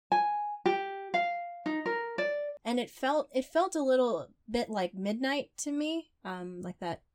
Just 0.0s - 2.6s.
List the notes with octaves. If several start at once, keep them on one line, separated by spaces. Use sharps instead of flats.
G#5
G4
F5
D#4
A#4
D5